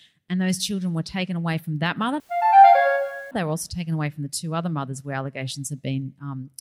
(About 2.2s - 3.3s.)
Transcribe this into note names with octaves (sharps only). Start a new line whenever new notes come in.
F5
A5
G5
F5
C#5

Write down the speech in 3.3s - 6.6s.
They were also taken away from the two other mothers where allegations had been um,